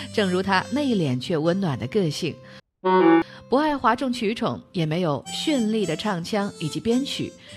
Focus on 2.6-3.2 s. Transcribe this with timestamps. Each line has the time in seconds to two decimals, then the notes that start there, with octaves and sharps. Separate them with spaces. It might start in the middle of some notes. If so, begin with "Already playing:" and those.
2.85 F#3
3.00 E3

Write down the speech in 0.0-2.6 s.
正如她内敛却温暖的个性，